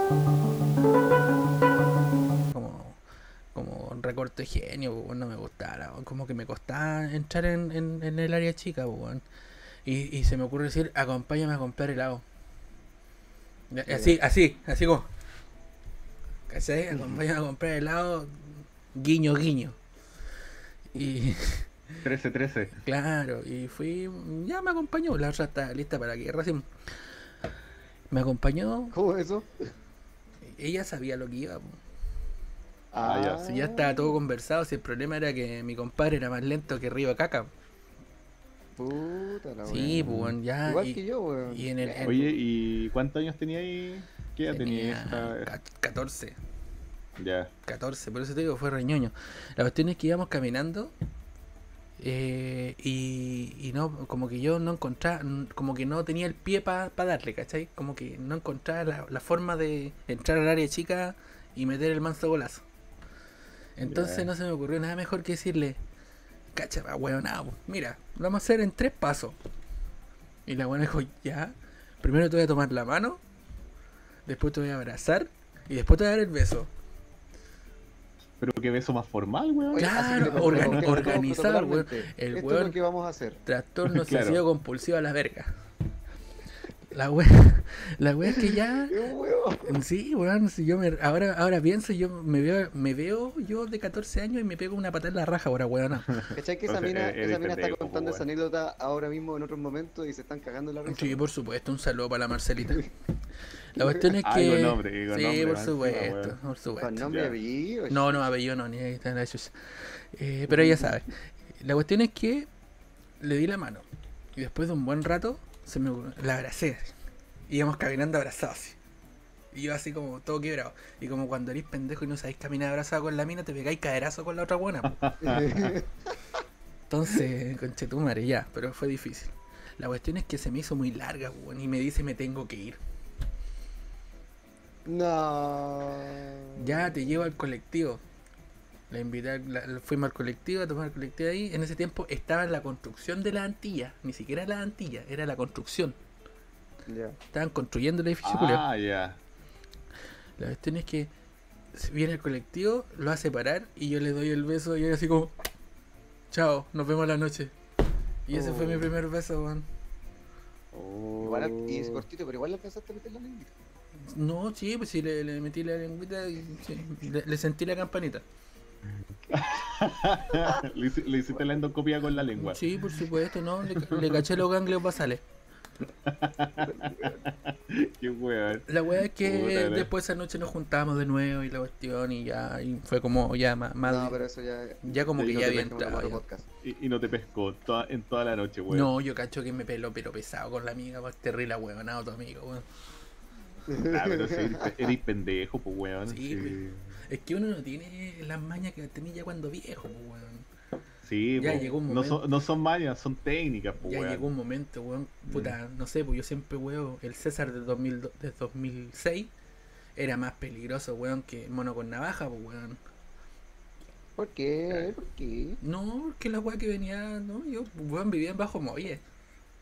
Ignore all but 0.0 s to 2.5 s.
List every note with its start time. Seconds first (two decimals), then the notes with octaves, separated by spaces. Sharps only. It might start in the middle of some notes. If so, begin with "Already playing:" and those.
Already playing: G4
0.10 D3
0.26 D3
0.44 A3
0.61 D3
0.77 C#4
0.84 A4
0.94 C#4 B4
1.11 D3 B4
1.28 C#4
1.45 D3
1.62 C#4 B4
1.79 D3
1.95 D3
2.12 C#4
2.30 D3